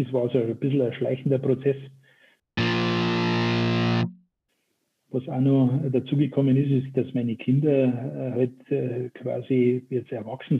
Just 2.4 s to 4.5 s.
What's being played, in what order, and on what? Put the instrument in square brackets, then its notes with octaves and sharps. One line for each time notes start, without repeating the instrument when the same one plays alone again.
[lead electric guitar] A#2 F3